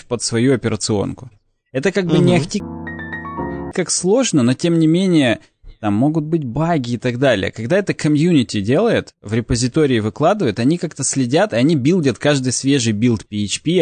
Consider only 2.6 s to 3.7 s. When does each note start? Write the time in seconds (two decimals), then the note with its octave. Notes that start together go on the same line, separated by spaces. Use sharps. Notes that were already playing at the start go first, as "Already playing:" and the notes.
Already playing: F2 E3 A#3
2.87 A#6
2.99 A6
3.13 A#6
3.25 C#6
3.37 D2 C#3 F3 A#5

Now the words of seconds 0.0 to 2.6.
под свою операционку. Это как бы угу. не ахти